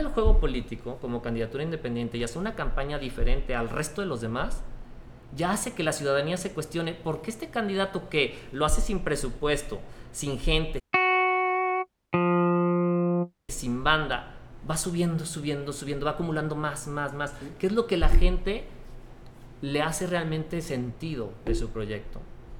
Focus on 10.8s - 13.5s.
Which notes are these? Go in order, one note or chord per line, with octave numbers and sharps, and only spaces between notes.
F#4
F3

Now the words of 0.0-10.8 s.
al juego político como candidatura independiente y hacer una campaña diferente al resto de los demás, ya hace que la ciudadanía se cuestione por qué este candidato que lo hace sin presupuesto, sin gente,